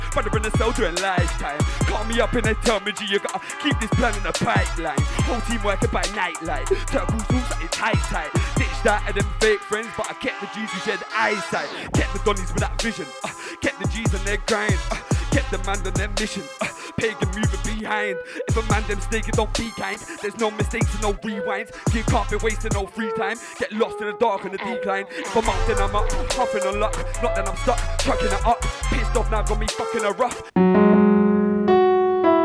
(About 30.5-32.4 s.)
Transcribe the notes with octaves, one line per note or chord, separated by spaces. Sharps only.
F#3
G#3
G#3
F#4
E4